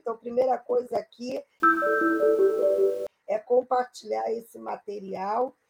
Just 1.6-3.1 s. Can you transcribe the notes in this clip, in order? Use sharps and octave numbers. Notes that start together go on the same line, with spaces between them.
E4 E6 G6
A4 D5
E4
A4 D5
G4
B4 D5
G4